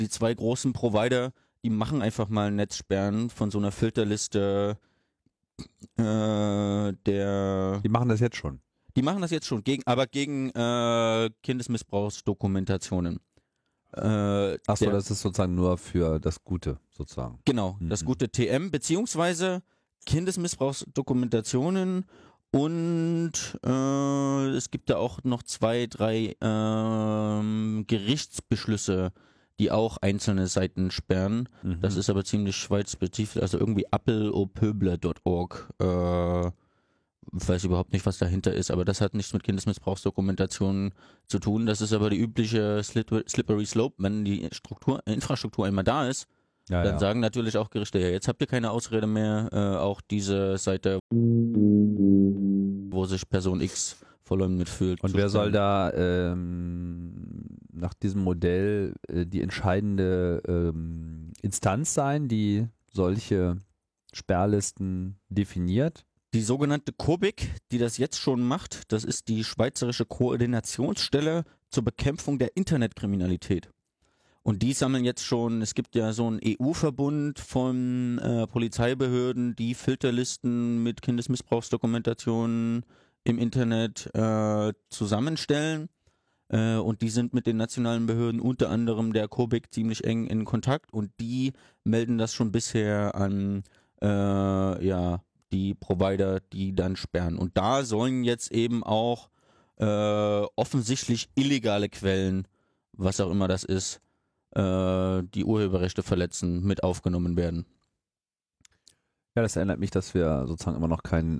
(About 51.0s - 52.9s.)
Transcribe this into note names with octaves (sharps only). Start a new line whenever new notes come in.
A#2
G#2
G2
G2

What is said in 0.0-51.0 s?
die zwei großen Provider, die machen einfach mal Netzsperren von so einer Filterliste äh, der Die machen das jetzt schon. die machen das jetzt schon, gegen, aber gegen äh, Kindesmissbrauchsdokumentationen. Äh, Achso, der- das ist sozusagen nur für das Gute, sozusagen. Genau, das Mhm. gute TM, beziehungsweise Kindesmissbrauchsdokumentationen und äh, es gibt da auch noch zwei, drei ähm, Gerichtsbeschlüsse, die auch einzelne Seiten sperren. Mhm. Das ist aber ziemlich schweizspezifisch, also irgendwie appelopöble.org. Äh, weiß überhaupt nicht, was dahinter ist, aber das hat nichts mit Kindesmissbrauchsdokumentationen zu tun. Das ist aber die übliche Slipper- Slippery Slope, wenn die Struktur, Infrastruktur einmal da ist, ja, dann ja. sagen natürlich auch Gerichte, ja, jetzt habt ihr keine Ausrede mehr, äh, auch diese Seite,